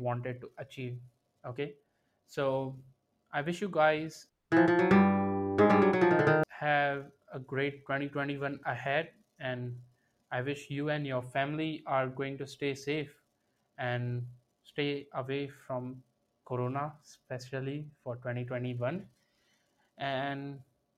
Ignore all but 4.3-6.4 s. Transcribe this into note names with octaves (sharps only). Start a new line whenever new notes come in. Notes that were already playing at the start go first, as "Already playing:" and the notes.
E3 F3
F3
F#3
G2 G3
G#2 G#3
G2 G3
F#3
F#3
F3
D#3
D3
D#3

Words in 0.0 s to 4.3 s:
wanted to achieve okay? So i wish you guys